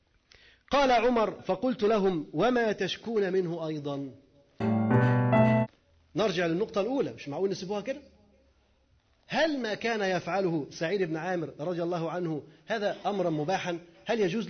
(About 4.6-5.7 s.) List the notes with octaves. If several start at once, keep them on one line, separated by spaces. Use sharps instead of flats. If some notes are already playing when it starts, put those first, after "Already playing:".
Already playing: A2 G3 F5
B2 G3
B2 A3 E5